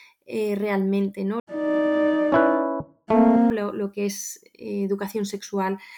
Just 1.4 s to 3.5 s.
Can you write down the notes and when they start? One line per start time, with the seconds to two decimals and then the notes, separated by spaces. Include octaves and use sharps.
1.53 D#4 D5
2.32 C#4 E4 B4
3.10 A3 A#3 C4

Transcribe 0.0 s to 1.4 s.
eh, realmente ¿no?